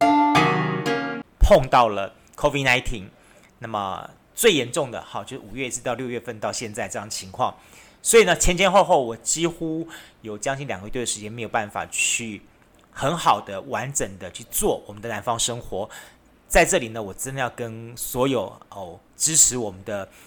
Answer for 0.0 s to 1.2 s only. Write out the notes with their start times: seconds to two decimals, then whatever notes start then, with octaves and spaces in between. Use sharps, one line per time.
0.01 D4 F5
0.35 C3 D#3 F#3 F#5 G#5 D6
0.86 A#3 C#4